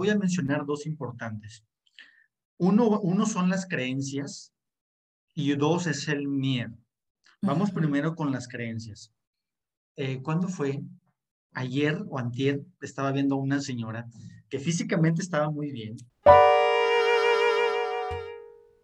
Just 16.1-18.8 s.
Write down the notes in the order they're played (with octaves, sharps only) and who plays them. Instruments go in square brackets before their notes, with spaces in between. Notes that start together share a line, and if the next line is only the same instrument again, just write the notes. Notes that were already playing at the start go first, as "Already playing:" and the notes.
[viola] G#4 A#4 [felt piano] D5 F#5 B5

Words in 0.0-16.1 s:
voy a mencionar dos importantes. Uno, uno son las creencias y dos es el miedo. Vamos primero con las creencias. Eh, ¿Cuándo fue? Ayer o antier estaba viendo a una señora que físicamente estaba muy bien,